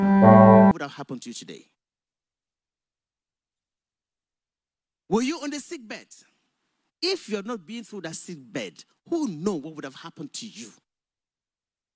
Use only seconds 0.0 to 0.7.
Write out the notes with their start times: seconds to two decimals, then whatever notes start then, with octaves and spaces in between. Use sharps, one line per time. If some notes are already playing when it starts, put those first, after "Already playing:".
Already playing: G3
0.22 A2